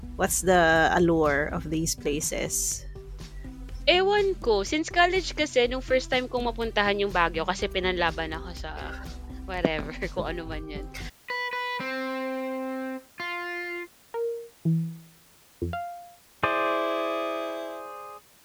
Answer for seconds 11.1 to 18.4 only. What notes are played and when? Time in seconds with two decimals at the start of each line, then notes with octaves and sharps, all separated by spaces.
11.30 B4
11.53 B4
11.80 C4
13.20 F4
14.14 A#4
14.65 E3
15.62 F2
15.73 F5
16.43 E4 G#4 C5 D5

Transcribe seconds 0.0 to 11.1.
What's the allure of these places? Ewan ko. Since college kasi, nung first time kong mapuntahan yung Baguio kasi pinanlaban ako sa whatever, kung ano man yan.